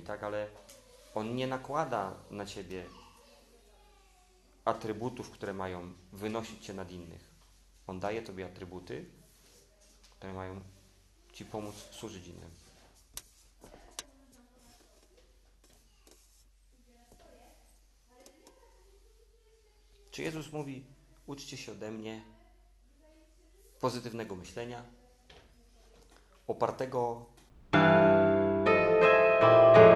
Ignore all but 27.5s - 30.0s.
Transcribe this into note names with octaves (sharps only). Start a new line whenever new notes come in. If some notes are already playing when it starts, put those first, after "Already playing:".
G2 E3 F5
F3 A4 D#5
C5 D#5 E5 G#5
A#2 E4 G4
F2 A2 G#3 D#5 A#5